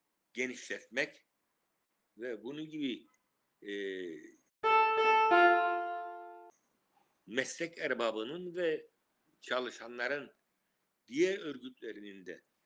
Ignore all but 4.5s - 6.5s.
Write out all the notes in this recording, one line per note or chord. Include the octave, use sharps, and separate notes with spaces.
A4
A4
F4